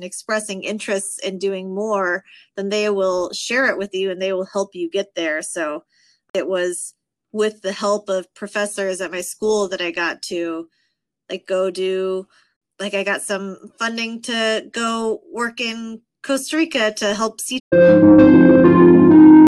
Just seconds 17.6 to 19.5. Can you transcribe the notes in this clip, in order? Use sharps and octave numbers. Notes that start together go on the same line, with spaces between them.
F3 C5
G#2
G#2
C4 C5
F3
F3
F3 F4
C4
G#2
C4 D#4